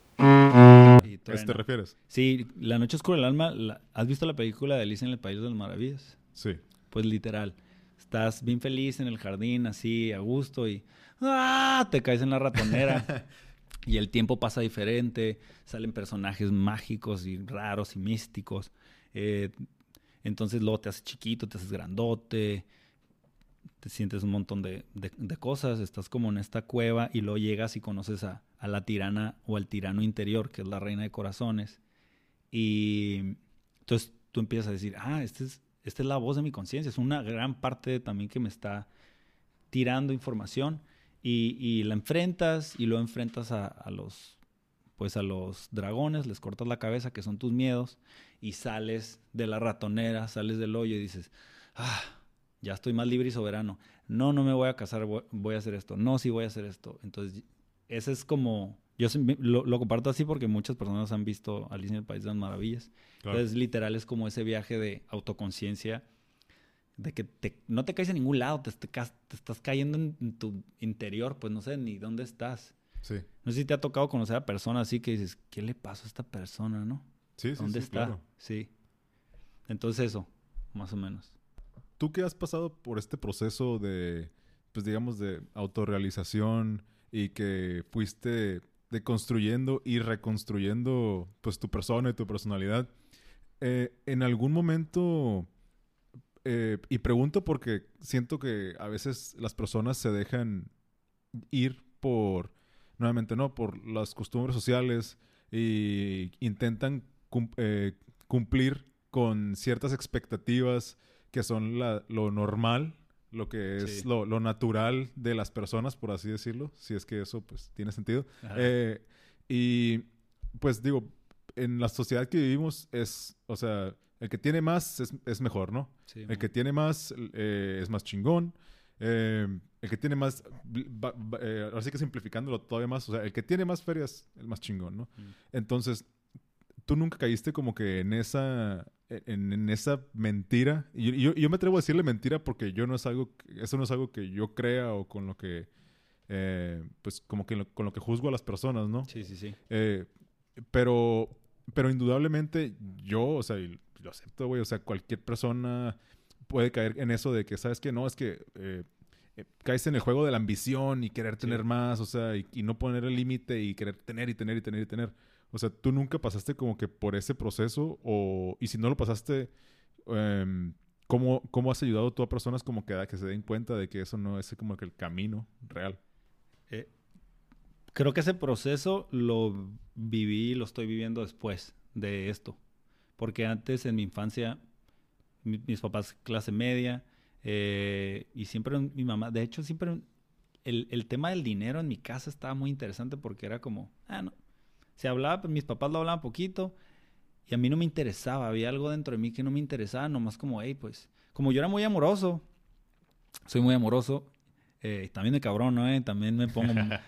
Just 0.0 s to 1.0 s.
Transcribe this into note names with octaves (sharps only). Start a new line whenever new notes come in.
C#3
B2